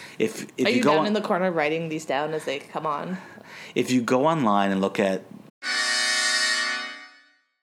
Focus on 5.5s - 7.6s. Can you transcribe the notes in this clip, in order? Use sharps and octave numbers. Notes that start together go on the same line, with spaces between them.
A#3 C4 D4 F#4 D#5 F#5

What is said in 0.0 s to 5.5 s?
If if Are you, you, go down on, in the corner writing these down as they come on? if you go online and look at